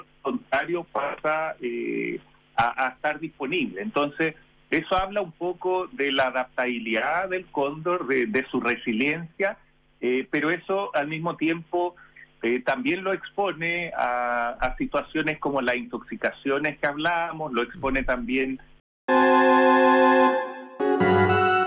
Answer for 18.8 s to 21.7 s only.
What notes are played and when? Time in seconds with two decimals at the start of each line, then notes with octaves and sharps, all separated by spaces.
19.08 C4 F#4 C5 G#5 A5
20.80 C#4 F#4 G#4
21.00 G2 F#3 F#4 G#4 F5 B5
21.29 F#4 F#5 E6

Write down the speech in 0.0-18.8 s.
contrario pasa a, estar disponible. Entonces, eso habla un poco de la adaptabilidad del cóndor, de su resiliencia eh, pero eso al mismo tiempo eh, también lo expone a, situaciones como las intoxicaciones que hablamos, lo expone también